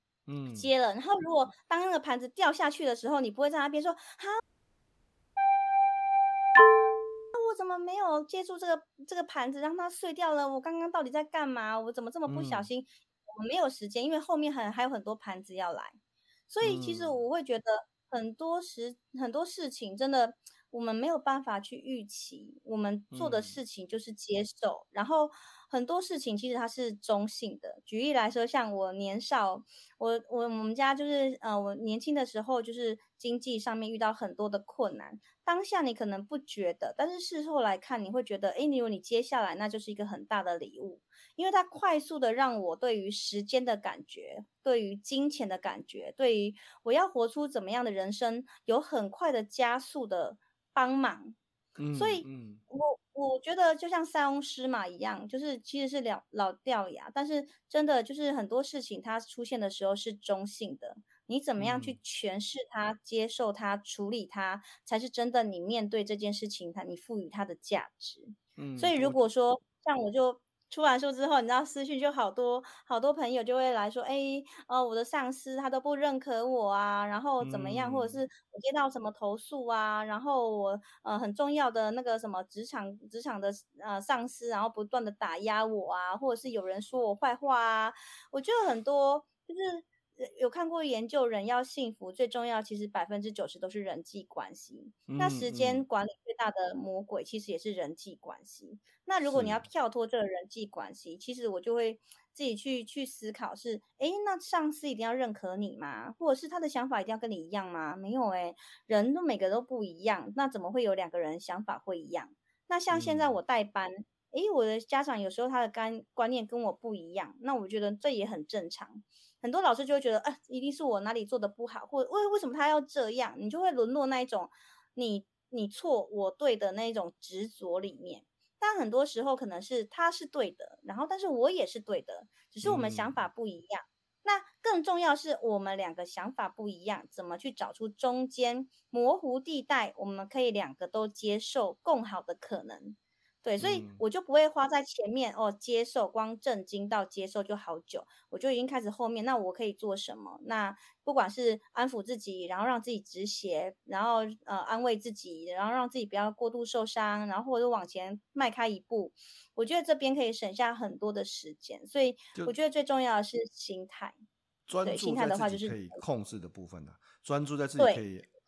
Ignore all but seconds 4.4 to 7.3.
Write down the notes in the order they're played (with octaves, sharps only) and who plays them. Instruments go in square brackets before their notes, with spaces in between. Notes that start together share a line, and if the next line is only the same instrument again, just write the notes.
[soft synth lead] G5
[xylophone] A4 C6 A6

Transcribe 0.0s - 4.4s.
嗯，接了，然后如果当那个盘子掉下去的时候，你不会在那边说啊，